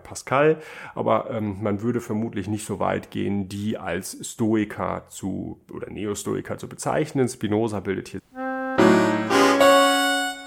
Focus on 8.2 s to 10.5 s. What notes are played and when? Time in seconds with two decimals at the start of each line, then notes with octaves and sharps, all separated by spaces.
8.34 C4
8.78 A2 F#3 D4 D#4
9.30 F3 G#3 B3 C#4 G4
9.61 C#5 F#5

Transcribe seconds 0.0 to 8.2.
Pascal, aber ähm, man würde vermutlich nicht so weit gehen, die als Stoiker zu oder Neostoiker zu bezeichnen. Spinoza bildet hier